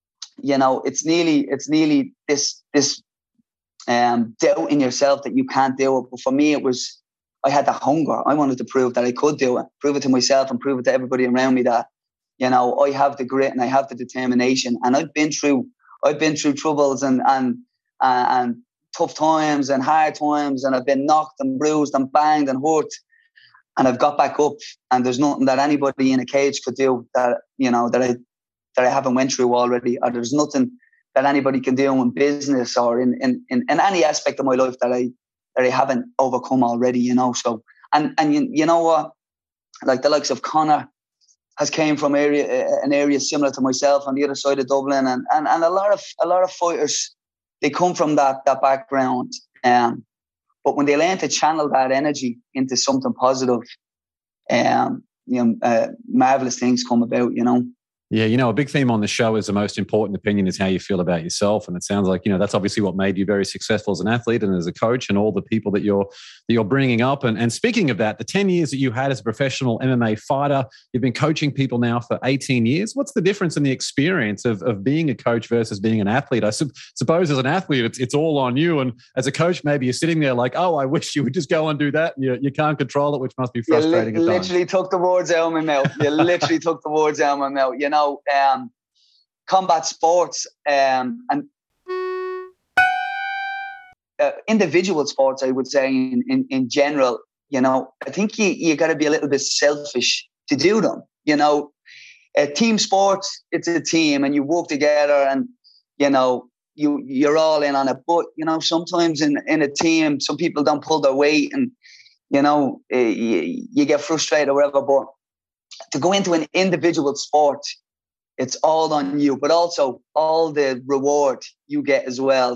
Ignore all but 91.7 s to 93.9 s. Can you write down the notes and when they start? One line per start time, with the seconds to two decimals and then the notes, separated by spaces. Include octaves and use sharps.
91.89 F#4
92.77 F#5 G5 F#6 D#7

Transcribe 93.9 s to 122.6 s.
uh, individual sports, I would say in, in, in general, you know, I think you, you got to be a little bit selfish to do them. You know, uh, team sports, it's a team and you work together and, you know, you, you're all in on it. But, you know, sometimes in, in a team, some people don't pull their weight and, you know, uh, you, you get frustrated or whatever. But to go into an individual sport, it's all on you, but also all the reward you get as well.